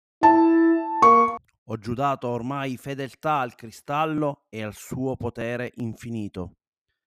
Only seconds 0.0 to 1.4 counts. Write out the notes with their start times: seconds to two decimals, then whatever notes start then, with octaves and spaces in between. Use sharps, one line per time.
0.23 E4 A5
1.02 A#3 C#6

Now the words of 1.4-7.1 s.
Ho giurato ormai fedeltà al cristallo e al suo potere infinito.